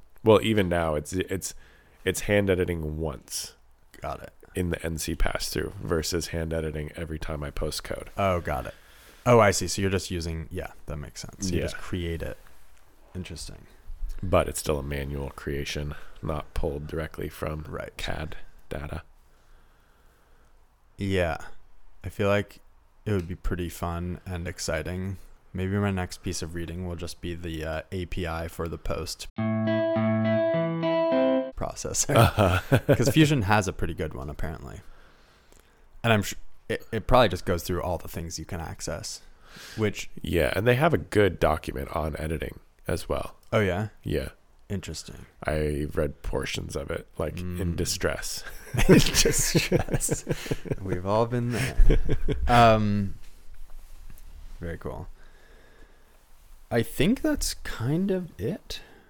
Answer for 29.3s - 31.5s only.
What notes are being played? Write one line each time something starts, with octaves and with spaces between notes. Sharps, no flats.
A2
E4
A2
E4
E3
E4
C4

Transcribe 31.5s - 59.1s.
processor. Because Fusion has a pretty good one, apparently. And I'm sure it, it probably just goes through all the things you can access. Which, Yeah, and they have a good document on editing as well. oh, yeah. Yeah, Interesting. I read portions of it, like in Mm. distress. Distress. We've all been there. Um, very cool. I think that's kind of it.